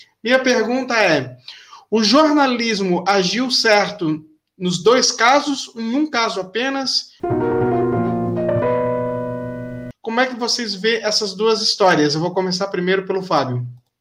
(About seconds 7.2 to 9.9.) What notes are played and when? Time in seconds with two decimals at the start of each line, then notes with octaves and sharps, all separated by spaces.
7.23 F4
7.30 B2 D#4 F#4
7.40 F#4 A#4
7.50 F#4 A#4
7.61 B2 F#4 A#4
7.71 F4
7.82 F4
7.92 A#2 F3 F4
8.07 F4
8.23 A#2 F3
8.36 D#5
8.49 D5
8.55 B2
8.62 B4 D#5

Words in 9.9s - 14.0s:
Como é que vocês vê essas duas histórias? Eu vou começar primeiro pelo Fábio.